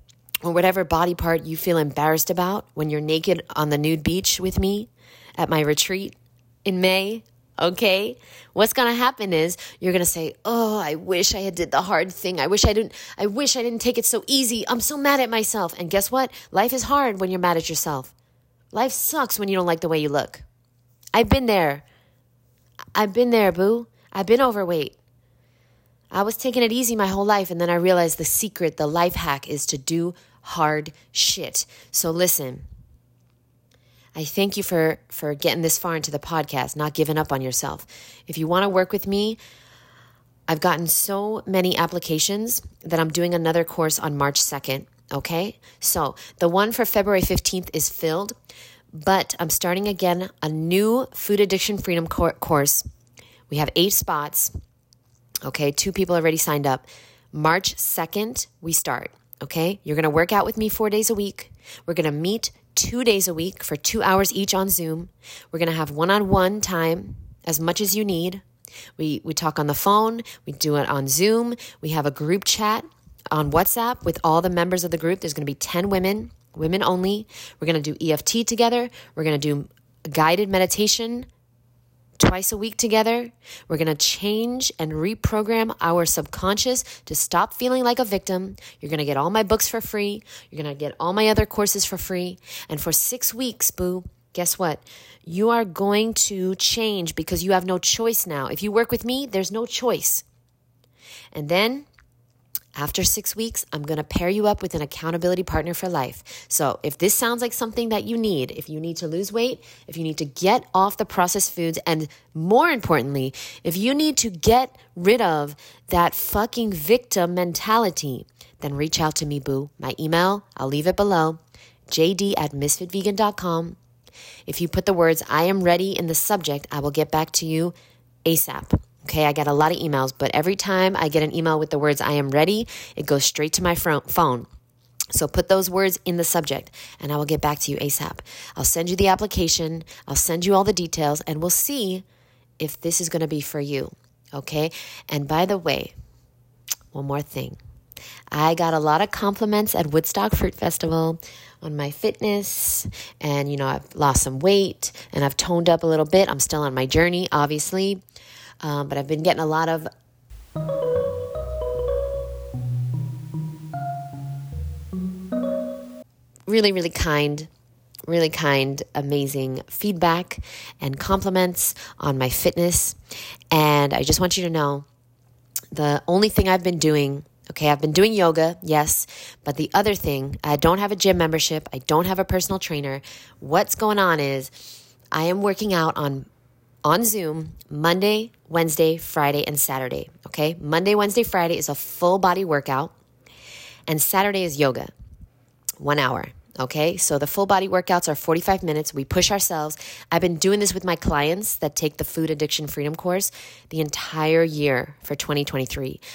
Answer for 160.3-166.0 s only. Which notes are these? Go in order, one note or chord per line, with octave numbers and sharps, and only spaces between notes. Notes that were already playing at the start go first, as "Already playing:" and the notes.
Already playing: G#1
D#3 D#5
C#5
B4
F#2 C#5
B1 D#5
B4
B1 B4
C#5
B1
B2
D#3
D#3
C#3 F5
C#3
D#2
F#3
B3 D#5
C#5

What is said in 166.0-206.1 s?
really, really kind, really kind, amazing feedback and compliments on my fitness. And I just want you to know the only thing I've been doing Okay, I've been doing yoga, yes, but the other thing, I don't have a gym membership, I don't have a personal trainer. What's going on is I am working out on on Zoom Monday, Wednesday, Friday, and Saturday. Okay, Monday, Wednesday, Friday is a full body workout. And Saturday is yoga, one hour. Okay, so the full body workouts are 45 minutes. We push ourselves. I've been doing this with my clients that take the food addiction freedom course the entire year for 2023.